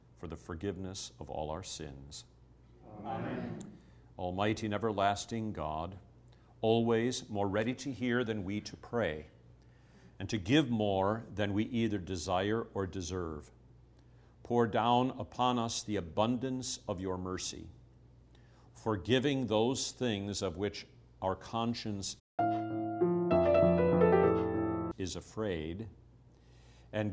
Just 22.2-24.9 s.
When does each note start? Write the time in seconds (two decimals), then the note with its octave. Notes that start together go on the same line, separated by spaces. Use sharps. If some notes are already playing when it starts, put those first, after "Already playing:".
22.39 A2 F5
22.70 A2
23.01 F3
23.31 F2 E5
23.45 D5
23.54 E5
23.62 F2
23.78 B4
23.92 F2
24.01 A4
24.12 G4
24.23 A2 A4
24.54 A2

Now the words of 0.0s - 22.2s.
for the forgiveness of all our sins. Amen. Almighty and everlasting God, always more ready to hear than we to pray and to give more than we either desire or deserve. Pour down upon us the abundance of your mercy, forgiving those things of which our conscience